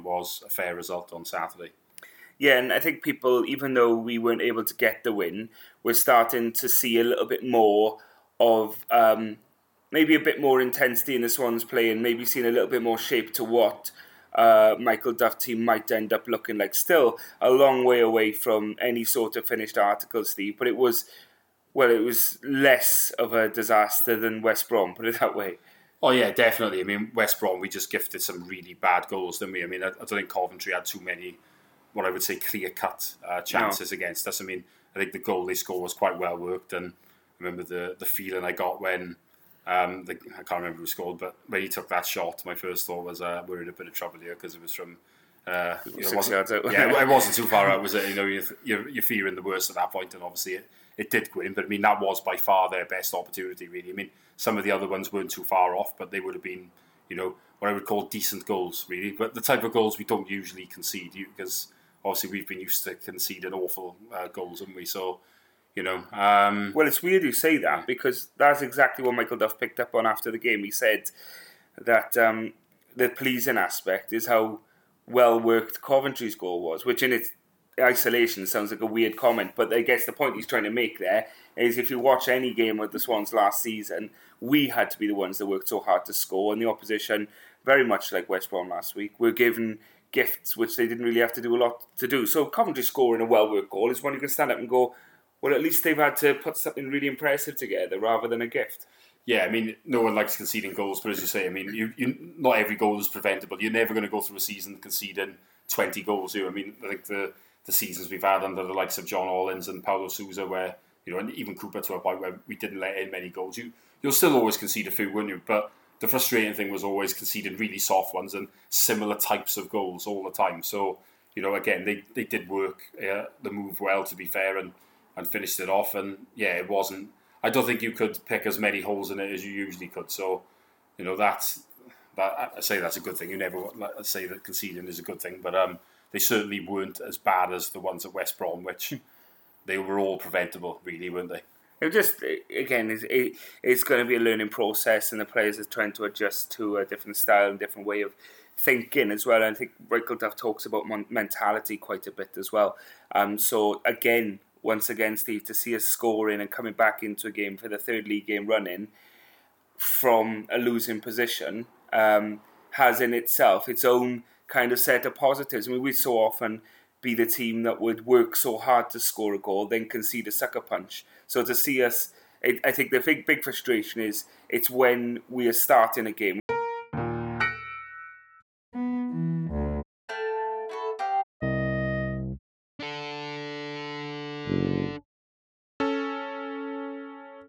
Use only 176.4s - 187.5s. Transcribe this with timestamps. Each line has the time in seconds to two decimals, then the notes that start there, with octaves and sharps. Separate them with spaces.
176.49 A#4
176.93 D#2 A#2
177.40 E6 F#6 A#6 C#7 D7
178.74 B3
179.10 E3
179.51 D2
180.09 A3 F5 G5 A5
180.69 E4 F#4 A4
180.99 G4 C5 D#5 F5
181.42 C2 D#5
182.80 D4 A4
184.47 F#1
185.80 C#4 A4